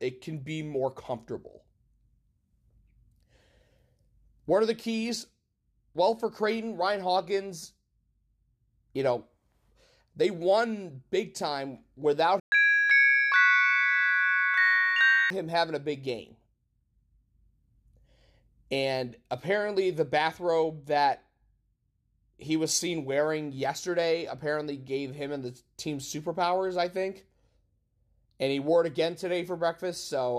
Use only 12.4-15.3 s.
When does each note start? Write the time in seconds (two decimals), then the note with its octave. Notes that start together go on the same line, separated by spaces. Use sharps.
12.52 G#6 D7
12.90 G#6 C#7
13.32 C#6 F#6 B6
14.54 F#6 A#6
14.96 G6 A#6 F7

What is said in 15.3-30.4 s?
him having a big game. And apparently, the bathrobe that he was seen wearing yesterday apparently gave him and the team superpowers, I think. And he wore it again today for breakfast. So,